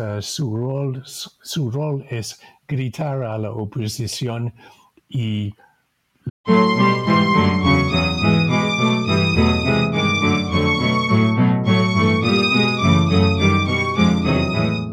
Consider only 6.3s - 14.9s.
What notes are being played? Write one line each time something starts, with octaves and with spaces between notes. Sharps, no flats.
A2 F#3 A3 C6
B2 G3
G#2 E3 G3 C6
F#2 D3 F#3 A3
E2 C#3 F#3 C#6
E2 C#3 F#3 D#6
G#2 E3 G#3
B2 G#3 D6
B2 F#3 A3
G2 E3 G3 D#6
E2 B2 F#3 A3
C3 E3 G#3
G2 D#3 G#3 D6
F#2 D3 F#3 A3
F2 D3 F#3 A3 C#6
B2 F#3 A3
A2 F#3 A3
B2 F#3 A3
A2 F#3 A3 C#6
G2 E3 A3
A#2 G3 D#6
B2 G#3
F#2 C#3 E3 A3 D6
F#2 C#3 F#3 A3 D#6
F#2 D#3 G3 D6
B2 G3 C#6
F2 D3 F3 G#3 D6
E2 C3 D#3 F#3 D#6
A2 E3 G#3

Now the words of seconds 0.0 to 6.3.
eh, su rol? Su, rol es gritar a la oposición y